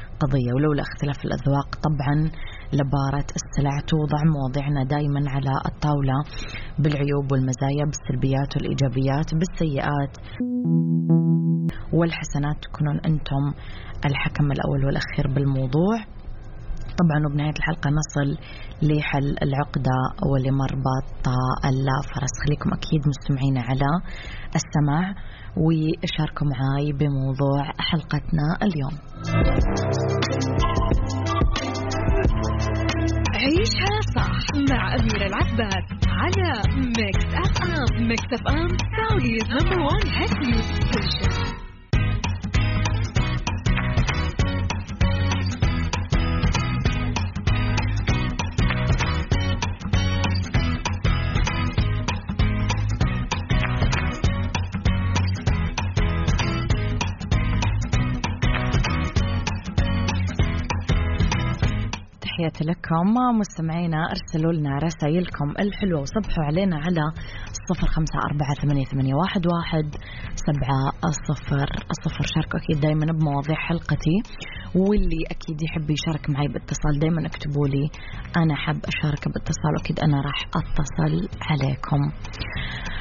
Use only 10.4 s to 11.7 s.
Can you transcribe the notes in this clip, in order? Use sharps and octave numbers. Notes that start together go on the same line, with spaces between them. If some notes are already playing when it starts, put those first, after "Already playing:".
Already playing: B3
E3
E3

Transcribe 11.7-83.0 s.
والحسنات. تكونون أنتم الحكم الأول والأخير بالموضوع. طبعا وبنهاية الحلقة نصل لحل العقدة ولمربط الفرس خليكم أكيد مستمعين على السماع وشاركوا معاي بموضوع حلقتنا اليوم. عيشها مع أميرة العباس على Mix FM Mix FM Saudi's number 1 hit music تحياتي لكم. مستمعينا أرسلوا لنا رسائلكم الحلوة وصبحوا علينا على صفر خمسة أربعة ثمانية, واحد, واحد سبعة صفر الصفر شاركوا أكيد دايما بمواضيع حلقتي. واللي أكيد يحب يشارك معي باتصال دايما اكتبوا لي أنا حب أشارك باتصال وأكيد أنا راح أتصل عليكم.